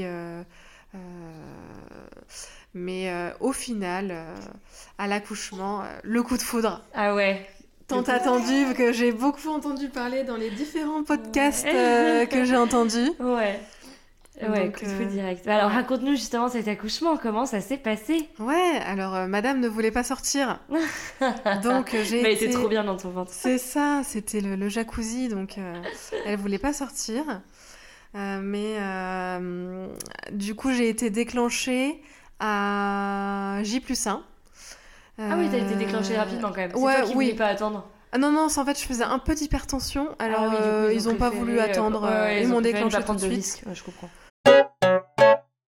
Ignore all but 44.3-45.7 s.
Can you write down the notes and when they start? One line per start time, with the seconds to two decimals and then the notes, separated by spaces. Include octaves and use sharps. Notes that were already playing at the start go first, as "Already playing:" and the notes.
44.46 C#4 G#4 B4
44.82 F#3
45.18 A3 C#4